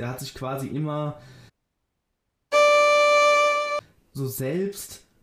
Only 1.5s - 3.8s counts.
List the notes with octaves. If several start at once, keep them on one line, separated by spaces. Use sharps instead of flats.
D5